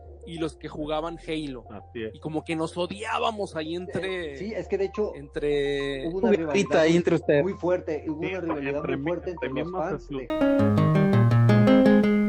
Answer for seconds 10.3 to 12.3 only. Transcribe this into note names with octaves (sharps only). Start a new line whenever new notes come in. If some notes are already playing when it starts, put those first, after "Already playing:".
Already playing: D#4
C#4
G#2
D#3
G3
A#2
A#2
G#3
C4
G#3
G#3